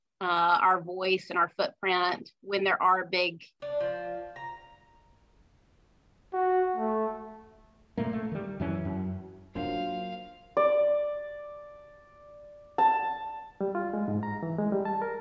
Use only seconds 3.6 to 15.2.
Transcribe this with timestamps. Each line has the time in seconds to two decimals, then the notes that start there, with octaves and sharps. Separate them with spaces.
3.62 D4
3.80 F3
4.36 A#5
6.34 F#4
6.76 A3
7.97 A#2 A3 A#3
8.13 A3
8.32 D#3 G3
8.60 F#2 E3 C#4
8.85 F#2
9.55 F#3 A#3 D4 F4 C5 F5
10.57 D5
12.78 A5
13.61 G3
13.75 F4
13.94 G#3
14.08 G#2
14.23 A#5
14.43 E3
14.58 G#3
14.72 G3
14.85 A5
15.02 A#4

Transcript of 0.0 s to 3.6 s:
uh, our voice and our footprint when there are big,